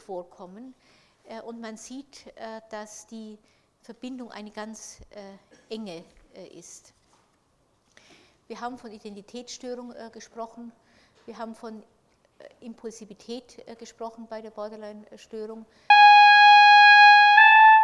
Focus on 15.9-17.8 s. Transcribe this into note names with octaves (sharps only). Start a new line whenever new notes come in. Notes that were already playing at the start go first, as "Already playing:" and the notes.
Already playing: G#5
A5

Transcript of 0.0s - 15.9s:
vorkommen. Äh, und man sieht, äh, dass die Verbindung eine ganz enge ist. Wir haben von Identitätsstörung gesprochen, wir haben von Impulsivität gesprochen bei der Borderline-Störung,